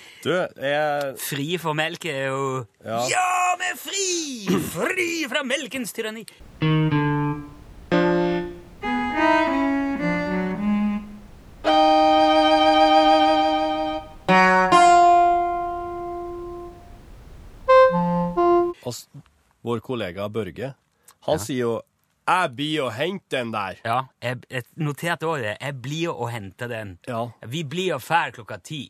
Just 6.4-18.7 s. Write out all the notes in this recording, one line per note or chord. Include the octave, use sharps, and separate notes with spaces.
D#3
D3
F3 D4
B3 G#4
D#4 E4
C#4
F3 D4
F#3
G#3
D#4 G5
F#3
F4
C5
F3
F4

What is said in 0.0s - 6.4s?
Du, jeg Fri for melk er jo Ja. ja, vi er fri! Fri fra melkens tyranni!